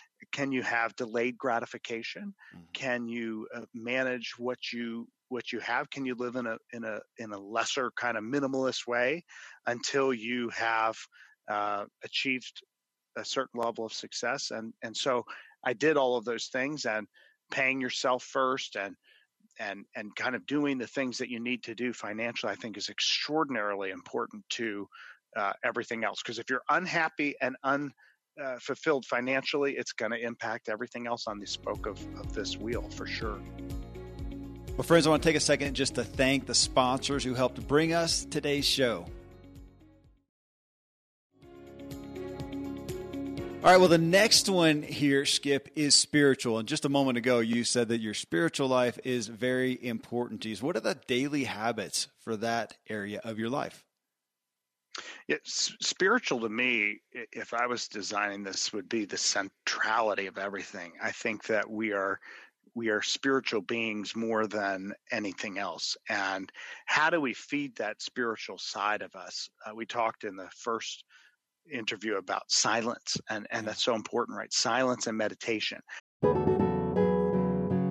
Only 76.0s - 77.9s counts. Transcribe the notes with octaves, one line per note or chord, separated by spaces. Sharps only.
E2 D3 A3 G#4 B4
F#4 A4
F#4 A4
E2 C#3 F#3 F#4 A4
E2 C#3 F#3 G#4 B4
E2 C#3 F#3
C#3 F#3